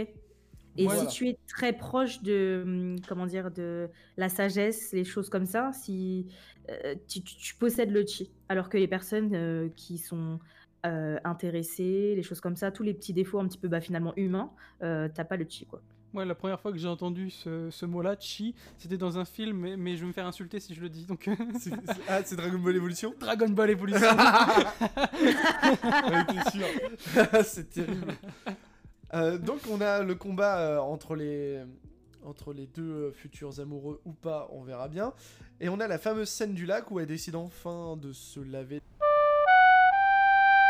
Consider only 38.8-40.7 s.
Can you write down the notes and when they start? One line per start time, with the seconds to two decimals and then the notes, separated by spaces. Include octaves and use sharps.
39.02 D5
39.47 F#5
39.92 G5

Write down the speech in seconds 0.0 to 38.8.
es. Et Voilà. si tu es très proche de hum, comment dire de la sagesse, les choses comme ça, si euh, tu, tu- tu possèdes le chi, alors que les personnes euh, qui sont euh, intéressées, les choses comme ça, tous les petits défauts un petit peu bah, finalement humains, euh, t'as pas le chi quoi. Moi, la première fois que j'ai entendu ce, ce mot-là, chi, c'était dans un film, mais, mais je vais me faire insulter si je le dis. Donc, c'est- c'est- ah, c'est Dragon Ball Evolution? Dragon Ball Evolution. Ouais, sûr. c'est terrible. Euh, donc on a le combat euh, entre les entre les deux euh, futurs amoureux ou pas, on verra bien. Et on a la fameuse scène du lac où elle décide enfin de se laver